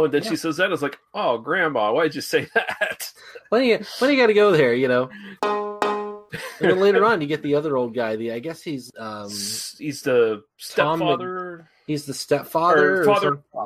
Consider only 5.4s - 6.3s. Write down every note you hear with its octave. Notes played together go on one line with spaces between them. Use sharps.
G#3
G#3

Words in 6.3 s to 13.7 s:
And then later on, you get the other old guy. The I guess he's um he's the Tom stepfather. he's the stepfather, or father,